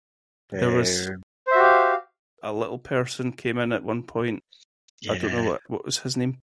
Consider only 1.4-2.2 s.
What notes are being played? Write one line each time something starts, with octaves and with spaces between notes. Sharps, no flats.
F#4 G4 C5 E5 F5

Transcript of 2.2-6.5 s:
A little person came in at one point. I don't know what what was his name.